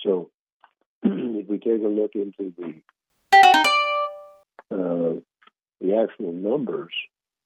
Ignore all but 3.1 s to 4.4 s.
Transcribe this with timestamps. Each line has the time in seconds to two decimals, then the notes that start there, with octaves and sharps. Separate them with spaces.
3.33 G4
3.43 F#4
3.54 D#4
3.64 D5